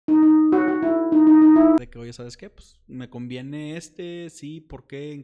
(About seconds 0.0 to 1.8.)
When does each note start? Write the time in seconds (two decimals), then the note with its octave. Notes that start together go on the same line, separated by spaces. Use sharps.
0.08 D#4
0.23 D#4
0.52 F#4
0.68 F#4
0.83 E4
1.12 D#4
1.27 D#4
1.42 D#4
1.56 E4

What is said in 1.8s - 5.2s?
de que, oye, ¿sabes qué? Pues me conviene este, sí, ¿por qué? ¿En